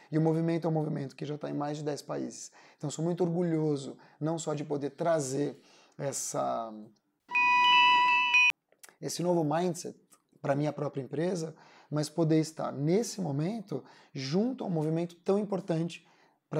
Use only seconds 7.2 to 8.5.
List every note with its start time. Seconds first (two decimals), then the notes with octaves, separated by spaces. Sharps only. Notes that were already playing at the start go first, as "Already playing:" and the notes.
7.35 B5 D#7
7.64 F#7
7.73 E7
8.08 E7
8.34 D#7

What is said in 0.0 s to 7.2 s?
E o movimento é um movimento que já está em mais de 10 países. Então sou muito orgulhoso, não só de poder trazer essa,